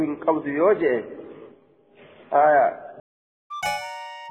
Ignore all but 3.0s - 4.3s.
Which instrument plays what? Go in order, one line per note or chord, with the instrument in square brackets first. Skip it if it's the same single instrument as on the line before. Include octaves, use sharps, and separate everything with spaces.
[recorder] D6
[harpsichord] D5 F#5 [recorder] G#5
[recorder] A#5